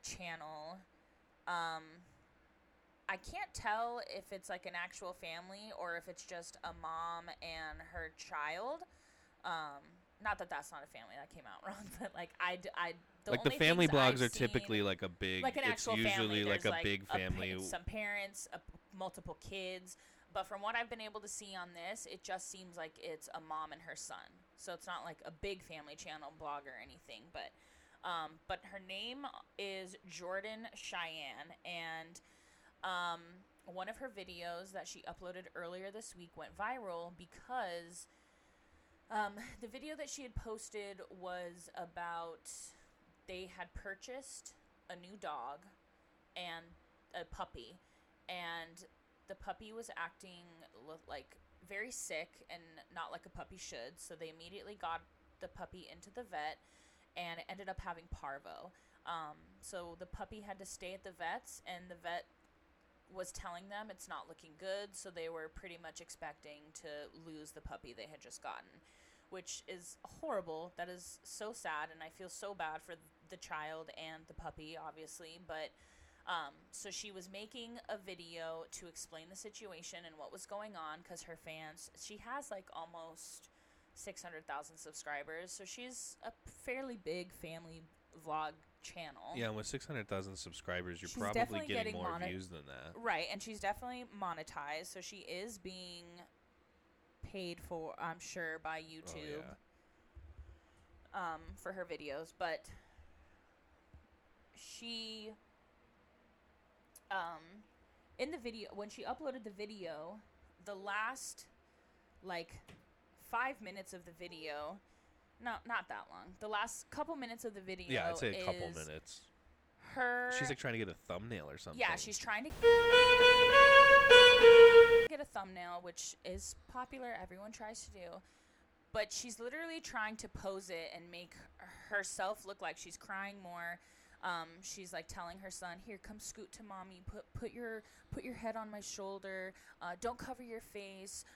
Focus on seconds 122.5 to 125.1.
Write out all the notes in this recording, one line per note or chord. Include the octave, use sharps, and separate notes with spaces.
A#4
B4
B4
C#5
B4
A#4